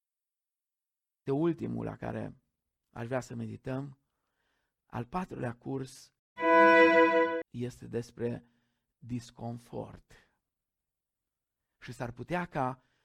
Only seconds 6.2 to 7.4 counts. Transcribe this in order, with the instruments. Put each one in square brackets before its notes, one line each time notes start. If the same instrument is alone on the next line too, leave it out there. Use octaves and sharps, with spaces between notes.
[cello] E4 B4